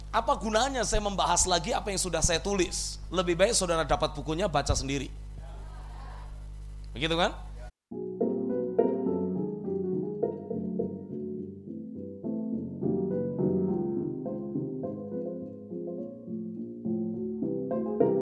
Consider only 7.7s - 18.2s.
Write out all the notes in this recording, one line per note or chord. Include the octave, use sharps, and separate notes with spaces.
B1 G#4
A#2 G3 C4 A#4
B1 B4
A#2 G3 C4 A#4
F#2 A4
D#3 G#3 G#4
F#2 G4
F#4
D#3 G#3
G#4
G1 A#4
F#2 D3 F#3 A3 A#4
G1 A#4
F#2 D3 F#3 A3
G2
E3 A3 C4
G2 B4
E3 A3 C4
F#1
F#2 D#3 G3 A#3
F#1 B4
F#2 D#3 G3 A#3
C#2
C3 D#3
C#2 C5
C3 D#3
G#2 C5
B4
F3 G#3 C4 B4
C5
G#2
F3 G#3 C4
C5
A#1 C#5
A2 F3
A#1
A2 F3
D2
C3 E3 G3
D2 C5
G#4
C3 E3 G3 A#4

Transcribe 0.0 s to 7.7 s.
apa gunanya saya membahas lagi apa yang sudah saya tulis? Lebih baik saudara dapat bukunya baca sendiri. Begitu kan?